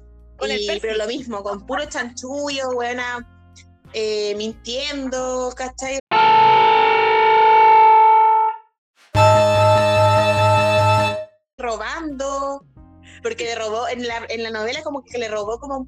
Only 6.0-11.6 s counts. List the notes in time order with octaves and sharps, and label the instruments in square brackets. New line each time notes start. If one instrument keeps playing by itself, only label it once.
[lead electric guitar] A4 A#4
[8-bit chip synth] G#2 A5 E6 [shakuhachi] D#5